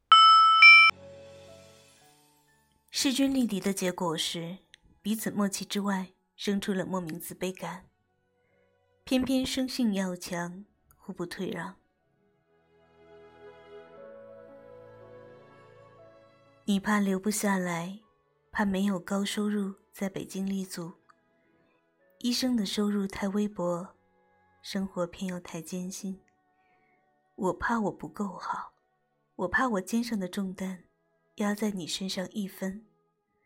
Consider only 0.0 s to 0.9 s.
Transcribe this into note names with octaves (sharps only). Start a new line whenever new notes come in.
E6
D7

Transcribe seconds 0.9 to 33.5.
势均力敌的结果是，彼此默契之外，生出了莫名自卑感。偏偏生性要强，互不退让。你怕留不下来，怕没有高收入在北京立足。医生的收入太微薄，生活偏又太艰辛。我怕我不够好，我怕我肩上的重担压在你身上一分。